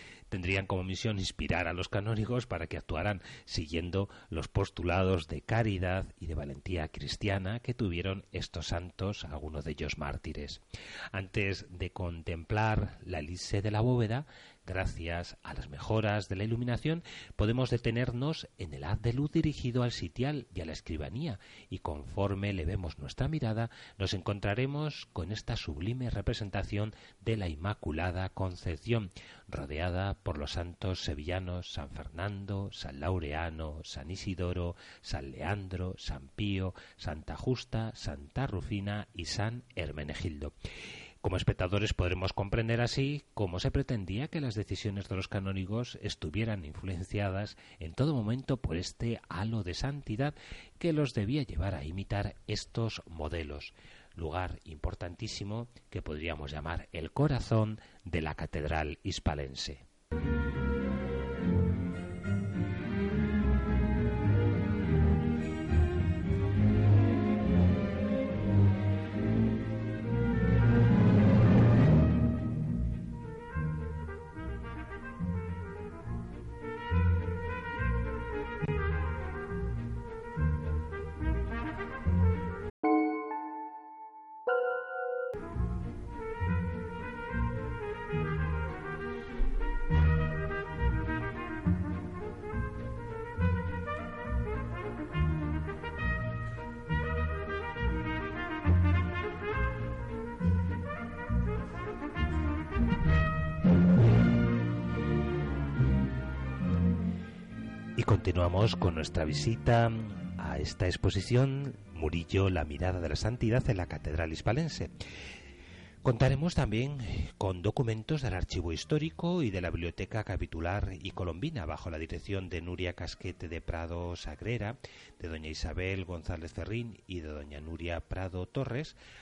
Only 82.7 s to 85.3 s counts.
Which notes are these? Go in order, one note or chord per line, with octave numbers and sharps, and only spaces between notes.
D#4 A4 F#5 C6 C#7
A5
B4 C5 F#5 F6 F#6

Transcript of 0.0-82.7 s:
tendrían como misión inspirar a los canónigos para que actuaran siguiendo los postulados de caridad y de valentía cristiana que tuvieron estos santos, algunos de ellos mártires. Antes de contemplar la elise de la bóveda, Gracias a las mejoras de la iluminación podemos detenernos en el haz de luz dirigido al sitial y a la escribanía y conforme le vemos nuestra mirada nos encontraremos con esta sublime representación de la Inmaculada Concepción rodeada por los santos sevillanos San Fernando, San Laureano, San Isidoro, San Leandro, San Pío, Santa Justa, Santa Rufina y San Hermenegildo. Como espectadores podremos comprender así cómo se pretendía que las decisiones de los canónigos estuvieran influenciadas en todo momento por este halo de santidad que los debía llevar a imitar estos modelos, lugar importantísimo que podríamos llamar el corazón de la catedral hispalense.